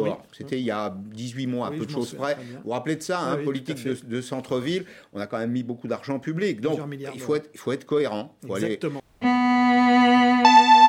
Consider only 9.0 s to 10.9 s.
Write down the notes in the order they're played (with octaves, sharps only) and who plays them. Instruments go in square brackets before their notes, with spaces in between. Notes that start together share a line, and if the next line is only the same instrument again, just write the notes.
[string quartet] B3
[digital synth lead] A5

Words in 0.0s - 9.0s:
Oui. C'était il y a 18 mois, oui, peu de choses près. Vous vous rappelez de ça, hein, politique de, de centre-ville On a quand même mis beaucoup d'argent public. Donc, il faut, être, il faut être cohérent. Faut Exactement.